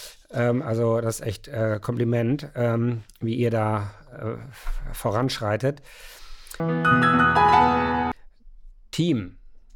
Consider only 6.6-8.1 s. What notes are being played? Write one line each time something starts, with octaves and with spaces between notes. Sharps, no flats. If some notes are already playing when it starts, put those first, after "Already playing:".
Already playing: E3
B3
D#6 F#6
B2
E6 G#6
E2
D#6 F#6
G#3 G#5 B5
B5
F#5 A5
B3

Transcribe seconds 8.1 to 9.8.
Team.